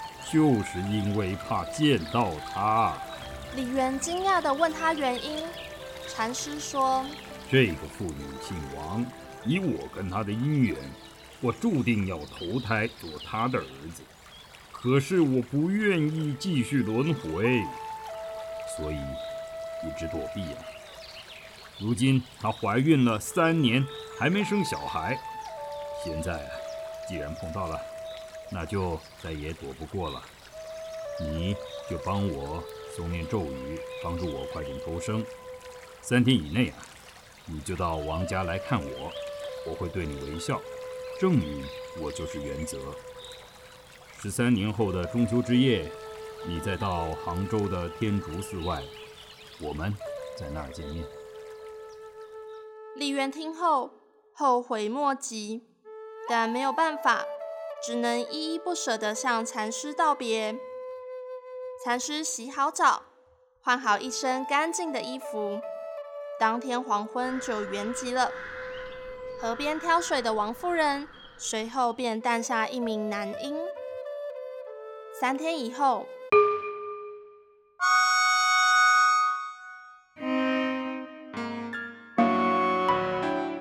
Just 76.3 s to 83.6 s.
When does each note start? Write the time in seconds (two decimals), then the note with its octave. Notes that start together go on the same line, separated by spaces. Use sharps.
76.32 G#4
77.82 F#5 C#6 D#6
80.20 C4 D#4
81.33 G#2 A#3
81.73 F6 G#6 A6
82.18 G2 F#3 A#3 D4 E4 C#6
82.89 A#1 D#2 B4 B5
83.22 D4 E4 G5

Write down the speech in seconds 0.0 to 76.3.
就是因为怕见到他。”李元惊讶地问他原因。禅师说：“这个妇女姓王，以我跟她的姻缘，我注定要投胎做她的儿子。可是我不愿意继续轮回，所以一直躲避啊。”如今她怀孕了三年，还没生小孩。现在既然碰到了，那就再也躲不过了。你就帮我诵念咒语，帮助我快点投生。三天以内啊，你就到王家来看我，我会对你微笑，证明我就是原则。十三年后的中秋之夜，你再到杭州的天竺寺外，我们在那儿见面。李渊听后后悔莫及，但没有办法，只能依依不舍地向禅师道别。禅师洗好澡，换好一身干净的衣服，当天黄昏就圆寂了。河边挑水的王夫人随后便诞下一名男婴。三天以后，